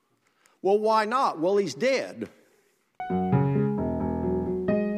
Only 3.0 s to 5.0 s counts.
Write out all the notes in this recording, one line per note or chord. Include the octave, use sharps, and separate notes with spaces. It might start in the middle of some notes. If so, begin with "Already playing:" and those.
Already playing: F#5
F#2
C#3
G#3
E1
E1
F#3
F#3
G#3 D#5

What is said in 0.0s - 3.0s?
Well, why not? Well, he's dead.